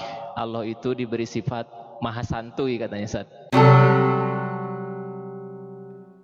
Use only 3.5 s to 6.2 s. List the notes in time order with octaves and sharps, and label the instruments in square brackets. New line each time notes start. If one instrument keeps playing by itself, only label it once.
[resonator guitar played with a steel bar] C3 F#3 G3 A4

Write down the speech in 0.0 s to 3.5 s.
Allah itu diberi sifat maha santuy katanya Sad.